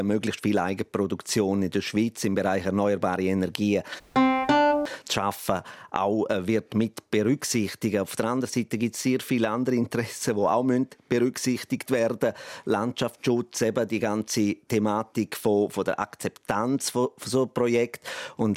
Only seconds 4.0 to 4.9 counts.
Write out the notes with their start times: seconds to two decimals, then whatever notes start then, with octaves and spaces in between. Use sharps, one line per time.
4.16 C4
4.49 D4